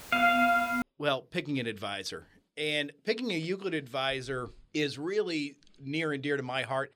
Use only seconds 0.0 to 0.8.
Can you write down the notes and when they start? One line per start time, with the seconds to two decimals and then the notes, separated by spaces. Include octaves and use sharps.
0.12 B3 F5